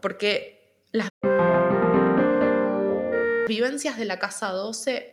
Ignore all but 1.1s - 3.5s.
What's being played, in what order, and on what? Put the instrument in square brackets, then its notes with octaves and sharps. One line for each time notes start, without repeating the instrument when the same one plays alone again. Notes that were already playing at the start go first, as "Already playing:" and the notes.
[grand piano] G3 [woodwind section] C5
[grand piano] F3
[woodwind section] C3
[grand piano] F3
[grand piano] G3 [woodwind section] A#4
[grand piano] F3 A#3
[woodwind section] D3 [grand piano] G3 C4
[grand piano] A#3 D4 [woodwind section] C5
[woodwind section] G3 [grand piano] A#3 D4
[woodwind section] G4
F2
A#4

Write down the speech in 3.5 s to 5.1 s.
vivencias de la casa 12